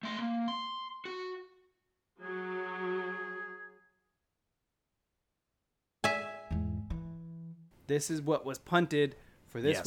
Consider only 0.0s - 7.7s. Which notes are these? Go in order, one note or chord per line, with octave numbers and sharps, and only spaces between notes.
A3 C6
A#3
C6
F#4
F#3 G#4
E5 G#5
E2 G#2
E3